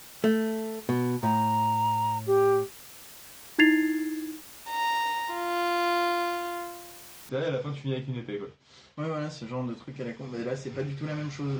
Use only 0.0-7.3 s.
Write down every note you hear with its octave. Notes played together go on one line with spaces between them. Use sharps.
A3
B2
A2 A#5
G4
D#4 E4 G#6 A6 C7 F7
A#5
F4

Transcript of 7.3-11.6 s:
Et à la fin tu finis avec une épée quoi. Ouais, voilà, ce genre de truc à la con. Mais là, c'est pas du tout la même chose.